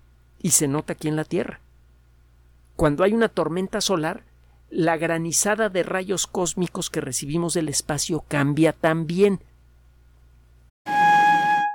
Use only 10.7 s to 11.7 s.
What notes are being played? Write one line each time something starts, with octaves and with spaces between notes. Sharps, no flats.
G#5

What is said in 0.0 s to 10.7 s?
Y se nota aquí en la Tierra. Cuando hay una tormenta solar, la granizada de rayos cósmicos que recibimos del espacio cambia también.